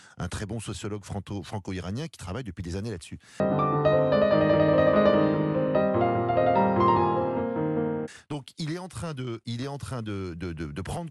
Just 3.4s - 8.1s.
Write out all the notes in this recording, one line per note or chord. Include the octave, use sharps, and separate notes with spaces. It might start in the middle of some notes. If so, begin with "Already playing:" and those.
Already playing: D3 G3 C4 D#5
D3
D6
D3
D#5
C4
G#3 D5
D#5
D#3 D5
D#5
D#3 D5
D#5
D5
C4 D#5
D5
G#3 D#5
D5
D#3
D#3
C4
G3 D#5
A#2
F5
A#2
F5
C4 D#5
F5
G3 A#5
A#2 C6
A#5
A#2 G#5
C4
A#3
D#3
A#3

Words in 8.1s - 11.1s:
Donc, il est en train de, il est en train de, de, de- de prendre